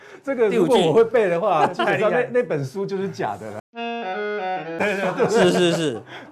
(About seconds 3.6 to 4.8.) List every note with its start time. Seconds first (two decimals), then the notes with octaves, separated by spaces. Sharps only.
3.76 A#3
4.03 F#3
4.14 G#3
4.39 F#3
4.57 D#3
4.64 E3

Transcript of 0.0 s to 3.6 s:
这个如果我会背的话， 基本上那那本书就是假的了。